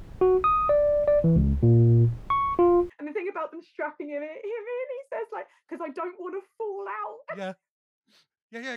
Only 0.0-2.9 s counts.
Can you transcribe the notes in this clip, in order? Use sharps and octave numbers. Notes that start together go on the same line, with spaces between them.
F#4
D#6
D5
D5
E3
C#2
A#2
C#6
F4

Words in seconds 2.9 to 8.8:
And the thing about them strapping him in, him in he says like, "Because I don't want to fall out." yeah. Yeah, yeah.